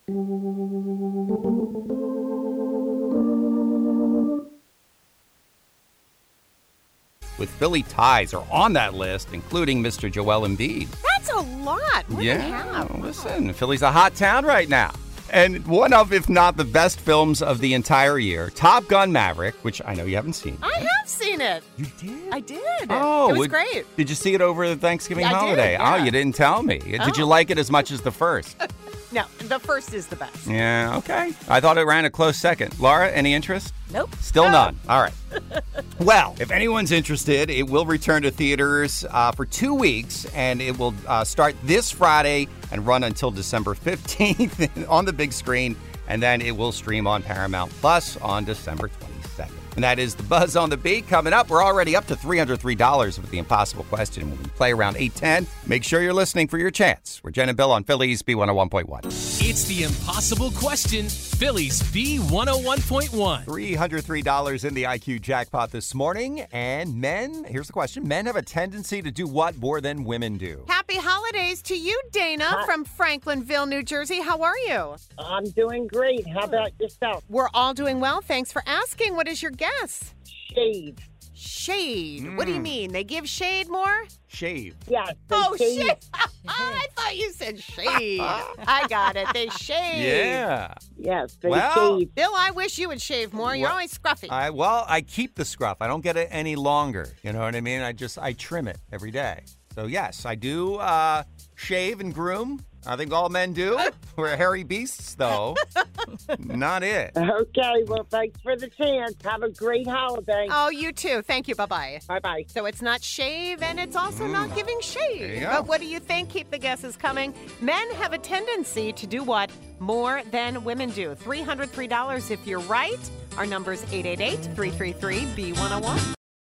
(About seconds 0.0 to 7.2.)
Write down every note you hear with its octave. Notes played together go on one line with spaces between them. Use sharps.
G3
A3
G3 A#3
A3
A3
A3 C4
A#3 D4